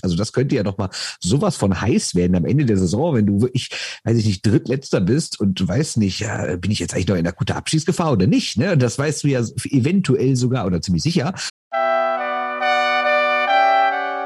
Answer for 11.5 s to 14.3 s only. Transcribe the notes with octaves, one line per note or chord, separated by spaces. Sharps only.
B3 F#4 E5 G5
D5 F#5
D5 F#5
D5 F#5
C#4 G4 E5 G5
D5 F#5